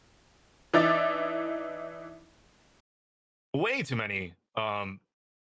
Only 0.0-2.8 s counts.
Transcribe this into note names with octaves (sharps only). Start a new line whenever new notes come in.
E3 D4 D#4 E5 D6 A6